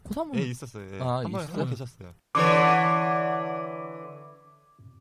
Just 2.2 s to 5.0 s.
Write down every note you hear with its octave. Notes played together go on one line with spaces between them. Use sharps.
D3 E3 C#5 D6